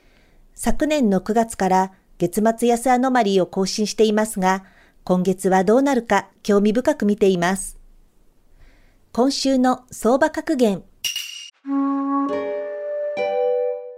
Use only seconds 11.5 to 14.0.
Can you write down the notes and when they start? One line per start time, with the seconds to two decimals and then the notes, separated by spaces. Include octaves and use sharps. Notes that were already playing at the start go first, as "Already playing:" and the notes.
11.66 C#4
12.29 G#4 A#4 D5
13.17 B4 G5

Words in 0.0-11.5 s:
昨年の9月から月末安アノマリーを更新していますが、今月はどうなるか興味深く見ています。今週の相場格言。